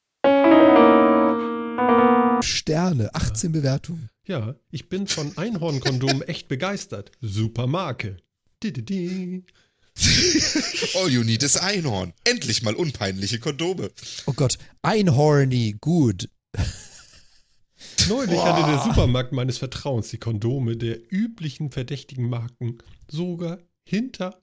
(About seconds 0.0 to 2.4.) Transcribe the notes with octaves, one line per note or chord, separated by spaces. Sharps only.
C#4
E4
D#4
C#4
B3
A#3
B3
A#3
B3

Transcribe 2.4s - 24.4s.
Sterne, 18 Bewertungen. Ja, ich bin von Einhornkondomen echt begeistert. Super Marke. Di, di, di. All you need is Einhorn. Endlich mal unpeinliche Kondome. Oh Gott, Einhorny, gut. Neulich hatte der Supermarkt meines Vertrauens die Kondome der üblichen verdächtigen Marken sogar hinter